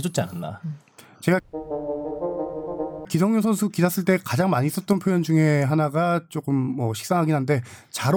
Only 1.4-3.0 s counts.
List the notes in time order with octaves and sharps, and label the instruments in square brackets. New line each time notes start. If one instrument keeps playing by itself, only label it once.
[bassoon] D#3
D3
D3
D#3
F3
D#3
D#3
F3
D#3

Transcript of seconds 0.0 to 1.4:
해줬지 않았나. 제가